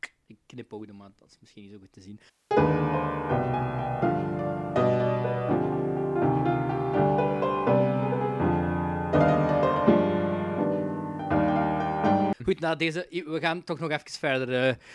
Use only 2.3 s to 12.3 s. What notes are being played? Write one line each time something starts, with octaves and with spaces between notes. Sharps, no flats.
G#4
D#2 D3 G#3 B4
C5
C2 B2 B3 G5
G#5
G5
G2 D3 F3 F5
D5
B2 G3 D4 D#5
D5
B4
D2 D3 F3 C4 G4
G4
G4
F4
D2 C3 D#3 G4
F4
G4
D2 D3 G3 G4
B4
C5
C3 G3 B3 D4 B4
G#4
B4
G#4
F2 D3 F3
D#2 D3 G3 B3 D#5
F5
D#5
D5
C5
D5
G2 F3 G#3 D4
G2 D#3 B3 D4
G5
D#2 D#3 G3 D4 F5
G5
F5
G5
G#2 G3 D4 G5